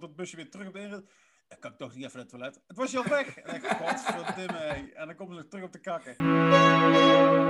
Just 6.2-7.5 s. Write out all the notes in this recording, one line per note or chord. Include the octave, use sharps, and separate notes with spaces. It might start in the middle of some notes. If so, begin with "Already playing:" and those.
Already playing: E3 C#4
C#5
C#5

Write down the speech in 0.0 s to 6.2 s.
het busje weer terug op de inrit. Dan kan ik toch niet even naar het toilet. Het was je al weg. En ik godverdimme. hé. En dan komen ze terug op de kakken.